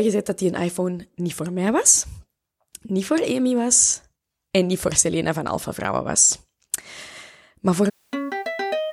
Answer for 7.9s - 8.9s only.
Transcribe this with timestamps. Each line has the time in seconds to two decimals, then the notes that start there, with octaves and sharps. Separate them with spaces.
8.13 C#4
8.32 G4
8.46 E5
8.59 G4
8.72 D#5